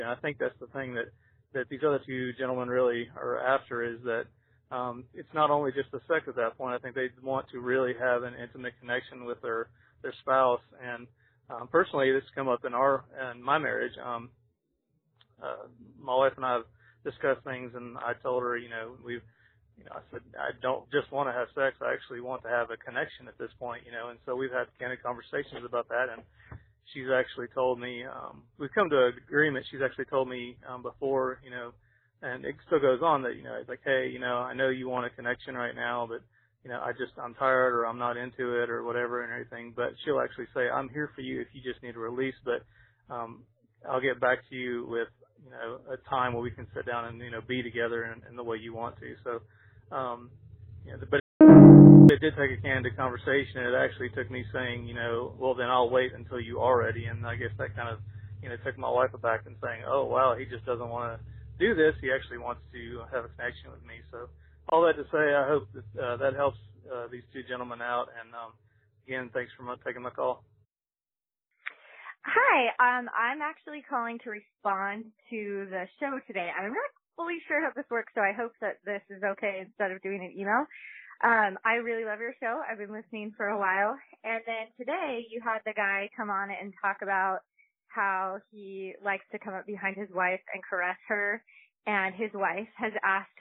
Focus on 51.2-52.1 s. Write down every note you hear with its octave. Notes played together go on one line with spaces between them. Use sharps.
D#4
D3 G3 D4 E4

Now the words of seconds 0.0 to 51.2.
And I think that's the thing that that these other two gentlemen really are after is that um, it's not only just the sex at that point. I think they want to really have an intimate connection with their their spouse. And um, personally, this has come up in our in my marriage. Um, uh, my wife and I have discussed things, and I told her, you know, we've, you know, I said I don't just want to have sex. I actually want to have a connection at this point, you know. And so we've had candid conversations about that, and she's actually told me um, we've come to an agreement. She's actually told me um, before, you know, and it still goes on that you know it's like, hey, you know, I know you want a connection right now, but you know, I just I'm tired or I'm not into it or whatever and everything. But she'll actually say, I'm here for you if you just need a release, but um, I'll get back to you with you know a time where we can sit down and you know be together in, in the way you want to. So. Um, but